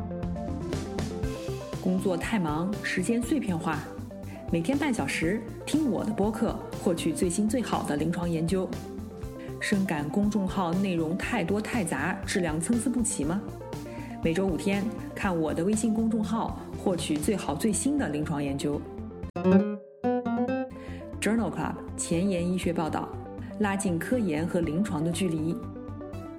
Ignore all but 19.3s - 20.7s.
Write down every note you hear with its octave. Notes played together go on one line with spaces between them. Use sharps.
F3
F#3
G3
G#3
B3
A#3
B3
C4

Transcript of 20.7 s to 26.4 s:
Journal Club 前沿医学报道，拉近科研和临床的距离。